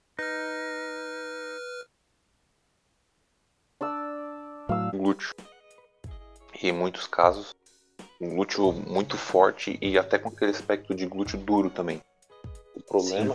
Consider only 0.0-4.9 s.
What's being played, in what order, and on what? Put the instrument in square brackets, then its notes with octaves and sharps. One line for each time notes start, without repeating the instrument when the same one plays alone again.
[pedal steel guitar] D#4 [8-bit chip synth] B4 F6
[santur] D4 D5 E6
[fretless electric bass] A2 F#3 [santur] F5 E6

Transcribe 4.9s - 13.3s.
glúteo. E em muitos casos, um glúteo muito forte e até com aquele aspecto de glúteo duro também. O problema